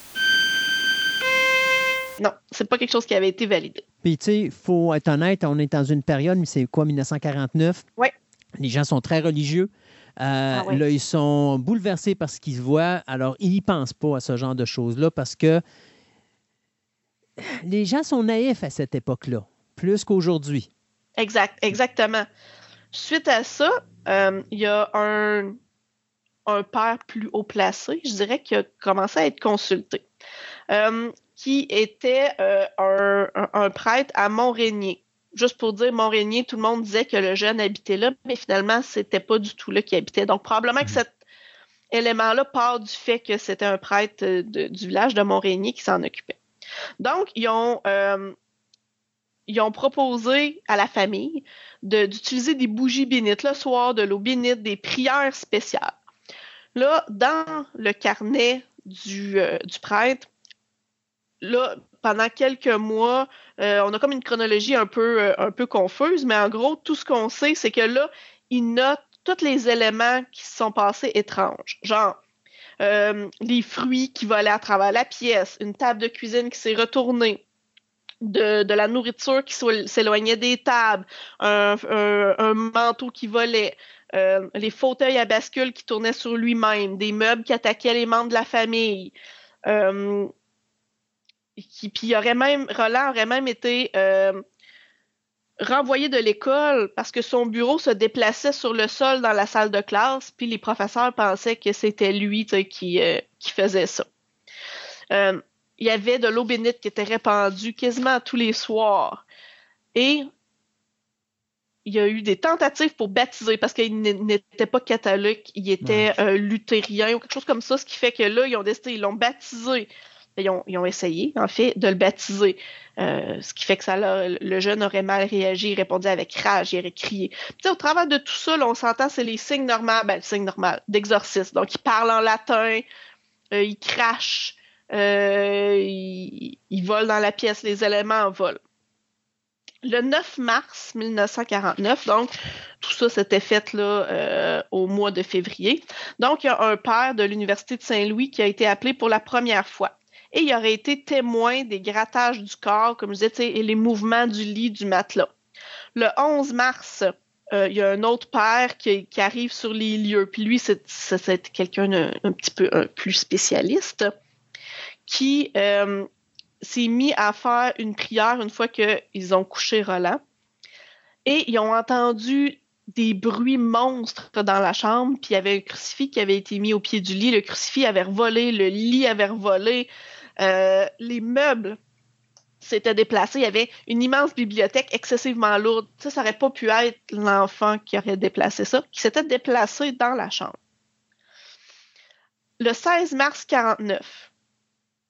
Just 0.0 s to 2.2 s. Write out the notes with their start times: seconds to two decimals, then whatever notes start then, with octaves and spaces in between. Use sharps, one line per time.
0.19 G6
1.24 C5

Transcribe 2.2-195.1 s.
Non, c'est pas quelque chose qui avait été validé. Puis, tu sais, il faut être honnête, on est dans une période, mais c'est quoi, 1949? Oui. Les gens sont très religieux. Euh, ah là, ils sont bouleversés par ce qu'ils voient. Alors, ils n'y pensent pas à ce genre de choses-là parce que les gens sont naïfs à cette époque-là, plus qu'aujourd'hui. Exact, exactement. Suite à ça, euh, il y a un, un père plus haut placé, je dirais, qui a commencé à être consulté. Euh, qui était euh, un, prêtre à Montrénier. Juste pour dire, Montrénier, tout le monde disait que le jeune habitait là, mais finalement, c'était pas du tout là qu'il habitait. Donc, probablement que mhm. cet élément-là part du fait que c'était un prêtre du village de Montrénier qui s'en occupait. Donc, ils ont, euh, ils ont proposé à la famille d'utiliser des bougies bénites le soir, de l'eau bénite, des prières spéciales. Là, dans le carnet du, du prêtre, là, pendant quelques mois, euh, on a comme une chronologie un peu, euh, un peu confuse, mais en gros, tout ce qu'on sait, c'est que là, il note tous les éléments qui se sont passés étranges. Genre, euh, les fruits qui volaient à travers la pièce, une table de cuisine qui s'est retournée, de, la nourriture qui s'éloignait des tables, un, manteau qui volait, les fauteuils à bascule qui tournaient sur lui-même, des meubles qui attaquaient les membres de la famille. Qui, puis aurait même, Roland aurait même été euh, renvoyé de l'école parce que son bureau se déplaçait sur le sol dans la salle de classe, puis les professeurs pensaient que c'était lui qui, euh, qui faisait ça. Euh, il y avait de l'eau bénite qui était répandue quasiment tous les soirs. Et il y a eu des tentatives pour baptiser parce qu'il n'était pas catholique, il était luthérien ou quelque chose comme ça, ce qui fait que là, ils ont décidé, ils l'ont baptisé ils ont, essayé, en fait, de le baptiser. Euh, ce qui fait que ça, le jeune aurait mal réagi, il répondait avec rage, il aurait crié. Puis, au travers de tout ça, on s'entend, c'est les signes normaux, ben, le signe normal. Donc, il parle en latin, euh, il crache, euh, il, vole dans la pièce, les éléments en volent. Le 9 mars 1949, donc tout ça s'était fait là au mois de février. Donc il y a un père de l'université de Saint-Louis qui a été appelé pour la première fois et il aurait été témoin des grattages du corps, comme je disais, et les mouvements du lit du matelas. Le 11 mars, euh, il y a un autre père qui, arrive sur les lieux, puis lui, c'est quelqu'un un, petit peu plus spécialiste, qui euh, s'est mis à faire une prière une fois qu'ils ont couché Roland. Et ils ont entendu des bruits monstres dans la chambre, puis il y avait un crucifix qui avait été mis au pied du lit. Le crucifix avait volé, le lit avait volé, euh, les meubles s'était déplacé. Il y avait une immense bibliothèque excessivement lourde. Ça, ça n'aurait pas pu être l'enfant qui aurait déplacé ça, qui s'était déplacé dans la chambre. Le 16 mars 49,